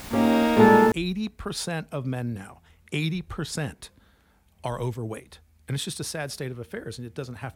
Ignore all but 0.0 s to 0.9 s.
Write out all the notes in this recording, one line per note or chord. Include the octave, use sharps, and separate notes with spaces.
A#3 C#4 D#4 G4
A#2 G3 G#3 A4